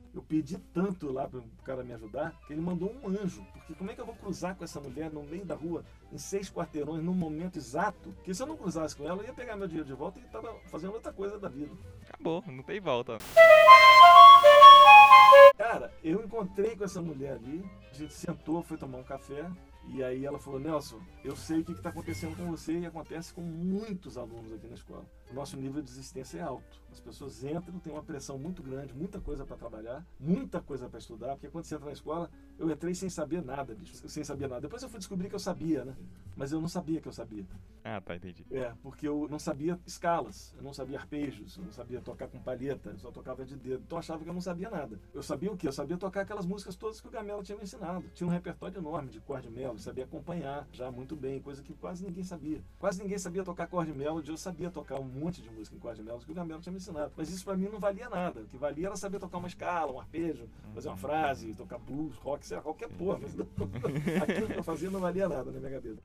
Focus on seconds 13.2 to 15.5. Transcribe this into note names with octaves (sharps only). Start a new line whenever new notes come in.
E5
D#5
C6
F5
C#6
D5
C#6
G#5
C6
C#5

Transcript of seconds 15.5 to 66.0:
Cara, eu encontrei com essa mulher ali, a gente sentou, foi tomar um café. E aí ela falou, Nelson, eu sei o que está acontecendo com você e acontece com muitos alunos aqui na escola. O nosso nível de existência é alto. As pessoas entram, tem uma pressão muito grande, muita coisa para trabalhar, muita coisa para estudar, porque quando você entra na escola, eu entrei sem saber nada, bicho, sem saber nada. Depois eu fui descobrir que eu sabia, né? Mas eu não sabia que eu sabia. Ah, tá, entendi. É, porque eu não sabia escalas, eu não sabia arpejos, eu não sabia tocar com palheta, eu só tocava de dedo. Então eu achava que eu não sabia nada. Eu sabia o quê? Eu sabia tocar aquelas músicas todas que o Gamela tinha me ensinado. Tinha um repertório enorme de cor de melo, sabia acompanhar já muito bem, coisa que quase ninguém sabia. Quase ninguém sabia tocar cor de melody, eu sabia tocar um monte de música em melos que o Gamelo tinha me ensinado. Mas isso para mim não valia nada. O que valia era saber tocar uma escala, um arpejo, fazer uma frase, tocar blues, rock, sei lá, qualquer porra. Mas não, aquilo que eu fazia não valia nada na minha cabeça.